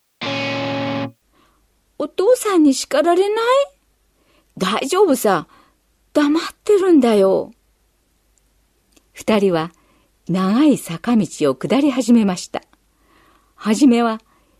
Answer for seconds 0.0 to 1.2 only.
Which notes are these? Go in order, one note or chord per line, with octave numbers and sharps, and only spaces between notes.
A#2 C#4